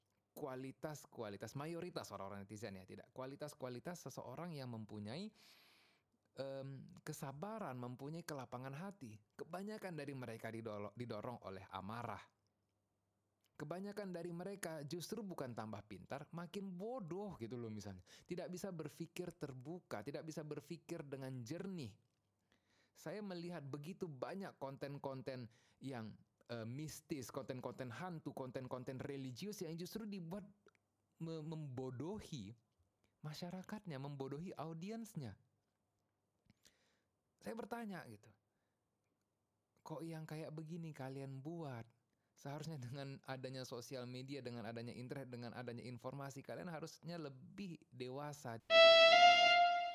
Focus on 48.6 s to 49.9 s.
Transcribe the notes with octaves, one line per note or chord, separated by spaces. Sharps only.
E5
F5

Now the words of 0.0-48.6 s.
kualitas-kualitas mayoritas orang-orang netizen ya tidak kualitas-kualitas seseorang yang mempunyai um, kesabaran, mempunyai kelapangan hati. Kebanyakan dari mereka didorong, didorong oleh amarah. Kebanyakan dari mereka justru bukan tambah pintar, makin bodoh gitu loh misalnya. Tidak bisa berpikir terbuka, tidak bisa berpikir dengan jernih. Saya melihat begitu banyak konten-konten yang uh, mistis, konten-konten hantu, konten-konten religius yang justru dibuat me membodohi masyarakatnya, membodohi audiensnya. Saya bertanya gitu. Kok yang kayak begini kalian buat? Seharusnya dengan adanya sosial media, dengan adanya internet, dengan adanya informasi, kalian harusnya lebih dewasa